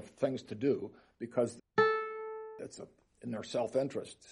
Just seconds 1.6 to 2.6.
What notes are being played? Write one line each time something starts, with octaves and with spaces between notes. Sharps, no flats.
A4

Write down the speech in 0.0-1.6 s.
of things to do because